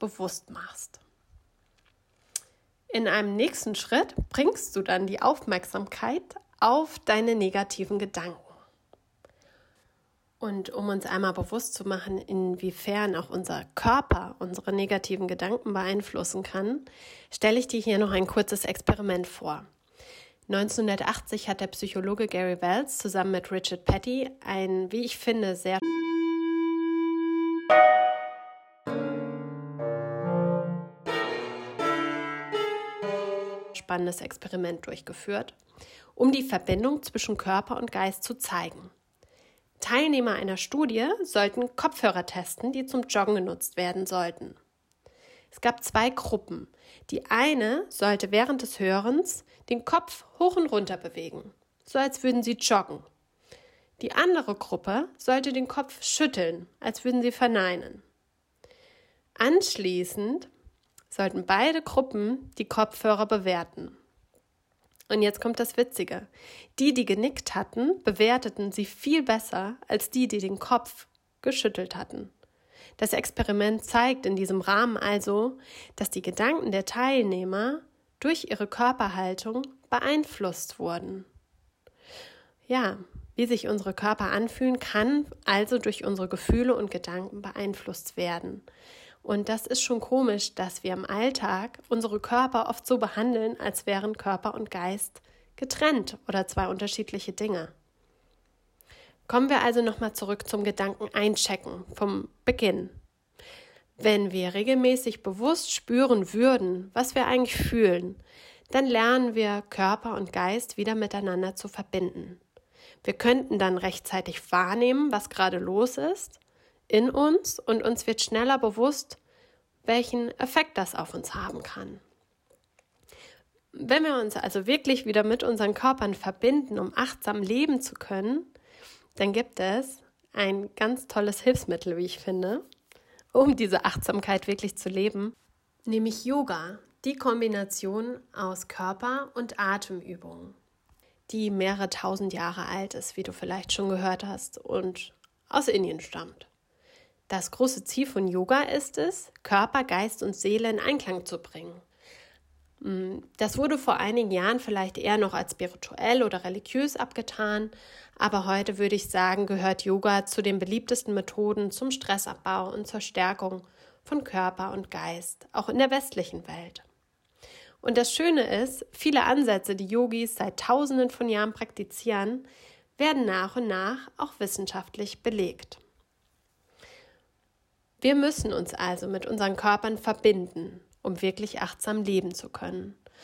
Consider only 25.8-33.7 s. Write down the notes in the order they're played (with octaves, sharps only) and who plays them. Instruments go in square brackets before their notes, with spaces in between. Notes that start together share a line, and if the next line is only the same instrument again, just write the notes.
[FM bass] E4
[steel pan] D#5 F#5
[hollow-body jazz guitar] D3 A#3 C#4
[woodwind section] A#2
[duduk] F3
[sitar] A2 A4 A#4
A#2
D3 E4 A4
G#4 A4
G3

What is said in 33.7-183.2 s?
spannendes Experiment durchgeführt, um die Verbindung zwischen Körper und Geist zu zeigen. Teilnehmer einer Studie sollten Kopfhörer testen, die zum Joggen genutzt werden sollten. Es gab zwei Gruppen. Die eine sollte während des Hörens den Kopf hoch und runter bewegen, so als würden sie joggen. Die andere Gruppe sollte den Kopf schütteln, als würden sie verneinen. Anschließend sollten beide Gruppen die Kopfhörer bewerten. Und jetzt kommt das Witzige. Die, die genickt hatten, bewerteten sie viel besser als die, die den Kopf geschüttelt hatten. Das Experiment zeigt in diesem Rahmen also, dass die Gedanken der Teilnehmer durch ihre Körperhaltung beeinflusst wurden. Ja, wie sich unsere Körper anfühlen, kann also durch unsere Gefühle und Gedanken beeinflusst werden. Und das ist schon komisch, dass wir im Alltag unsere Körper oft so behandeln, als wären Körper und Geist getrennt oder zwei unterschiedliche Dinge. Kommen wir also nochmal zurück zum Gedanken einchecken vom Beginn. Wenn wir regelmäßig bewusst spüren würden, was wir eigentlich fühlen, dann lernen wir Körper und Geist wieder miteinander zu verbinden. Wir könnten dann rechtzeitig wahrnehmen, was gerade los ist in uns und uns wird schneller bewusst, welchen Effekt das auf uns haben kann. Wenn wir uns also wirklich wieder mit unseren Körpern verbinden, um achtsam leben zu können, dann gibt es ein ganz tolles Hilfsmittel, wie ich finde, um diese Achtsamkeit wirklich zu leben, nämlich Yoga, die Kombination aus Körper- und Atemübungen, die mehrere tausend Jahre alt ist, wie du vielleicht schon gehört hast, und aus Indien stammt. Das große Ziel von Yoga ist es, Körper, Geist und Seele in Einklang zu bringen. Mm, das wurde vor einigen Jahren vielleicht eher noch als spirituell oder religiös abgetan, aber heute würde ich sagen, gehört Yoga zu den beliebtesten Methoden zum Stressabbau und zur Stärkung von Körper und Geist, auch in der westlichen Welt. Und das Schöne ist, viele Ansätze, die Yogis seit Tausenden von Jahren praktizieren, werden nach und nach auch wissenschaftlich belegt. Wir müssen uns also mit unseren Körpern verbinden um wirklich achtsam leben zu können.